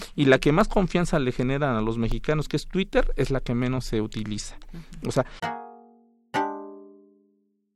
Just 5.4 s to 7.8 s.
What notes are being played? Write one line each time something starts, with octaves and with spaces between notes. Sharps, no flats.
A#3 F#4 G#4
G#3 D4 G4 F#5